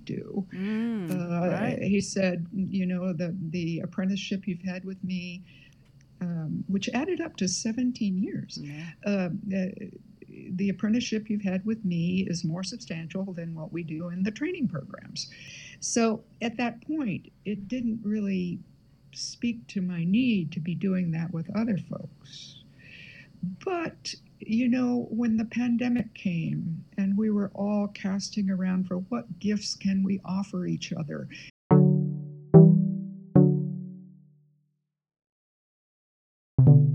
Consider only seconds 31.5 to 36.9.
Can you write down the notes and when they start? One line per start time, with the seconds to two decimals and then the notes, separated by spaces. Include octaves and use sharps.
31.71 D3 F#3
32.54 E3 G3
33.36 D3 F#3
36.59 C3
36.67 B2 D3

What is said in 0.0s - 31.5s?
do. Mm, uh, right. He said, you know, the the apprenticeship you've had with me, um, which added up to 17 years. Yeah. Uh, uh, the apprenticeship you've had with me is more substantial than what we do in the training programs. So at that point, it didn't really speak to my need to be doing that with other folks. But, you know, when the pandemic came and we were all casting around for what gifts can we offer each other